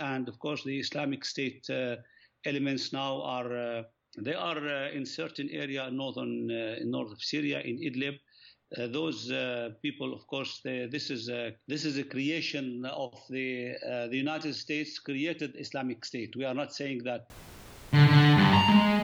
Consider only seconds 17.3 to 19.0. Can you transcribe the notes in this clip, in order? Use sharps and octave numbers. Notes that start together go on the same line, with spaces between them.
D3
D3
G2
A#5
G#3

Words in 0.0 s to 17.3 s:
and of course the Islamic State uh, elements now are they are uh, in certain area northern uh, in north of Syria in Idlib. Uh, those uh, people, of course, they, this is a, this is a creation of the uh, the United States created Islamic State. We are not saying that